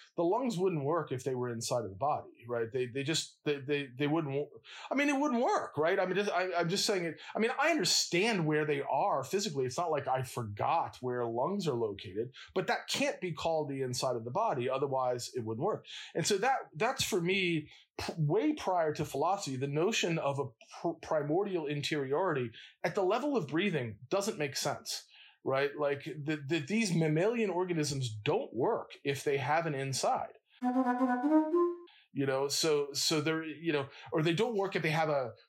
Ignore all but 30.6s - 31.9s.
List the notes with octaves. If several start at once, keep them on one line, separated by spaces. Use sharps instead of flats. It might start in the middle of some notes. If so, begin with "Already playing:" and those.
B3
C4
B3
C4
B3
D4
D#4
F4